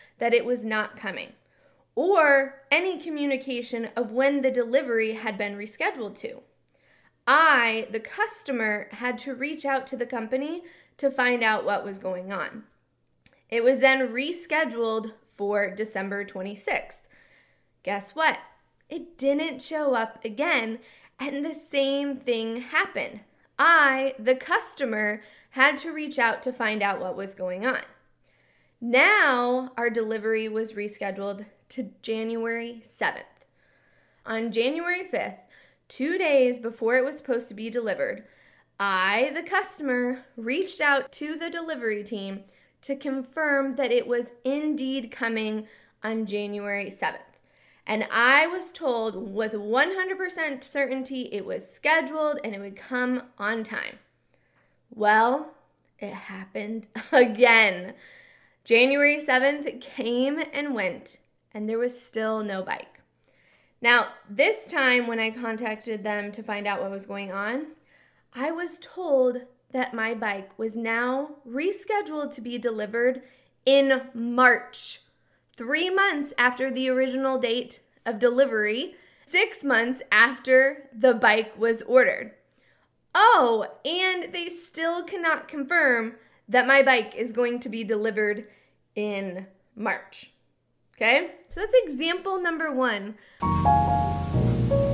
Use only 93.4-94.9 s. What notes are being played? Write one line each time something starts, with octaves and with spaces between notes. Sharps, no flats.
F1 D#2 D#3 F#3 A#5 C#6
F5 G#5
F5 G#5
B1 A#2 F3 G#3
C#5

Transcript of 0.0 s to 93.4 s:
that it was not coming, or any communication of when the delivery had been rescheduled to. I, the customer, had to reach out to the company to find out what was going on. It was then rescheduled for December 26th. Guess what? It didn't show up again, and the same thing happened. I, the customer, had to reach out to find out what was going on. Now, our delivery was rescheduled to January 7th. On January 5th, two days before it was supposed to be delivered, I, the customer, reached out to the delivery team to confirm that it was indeed coming on January 7th. And I was told with 100% certainty it was scheduled and it would come on time. Well, it happened again. January 7th came and went, and there was still no bike. Now, this time when I contacted them to find out what was going on, I was told that my bike was now rescheduled to be delivered in March three months after the original date of delivery, six months after the bike was ordered. Oh, and they still cannot confirm that my bike is going to be delivered in March. Okay, so that's example number one